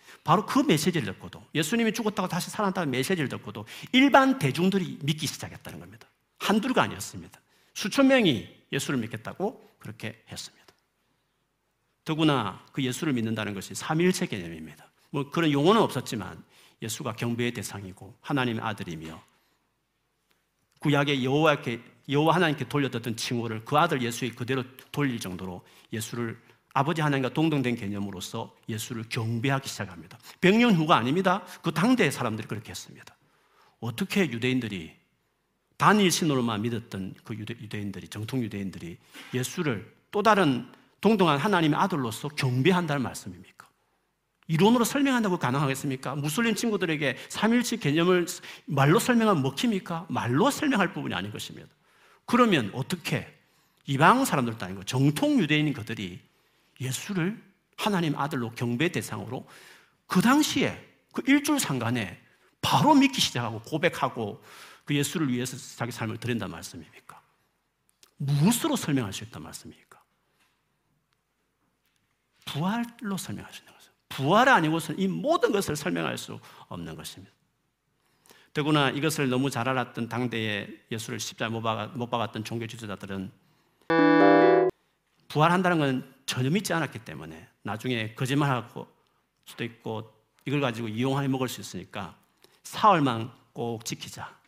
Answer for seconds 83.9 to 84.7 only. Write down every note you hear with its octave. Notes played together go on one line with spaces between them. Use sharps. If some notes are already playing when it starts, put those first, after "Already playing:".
Already playing: E3
D4
G4 A#4 D5 F5
F#4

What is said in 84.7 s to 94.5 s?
부활한다는 건 전혀 믿지 않았기 때문에 나중에 거짓말할 수도 있고 이걸 가지고 이용해 먹을 수 있으니까 사흘만 꼭 지키자.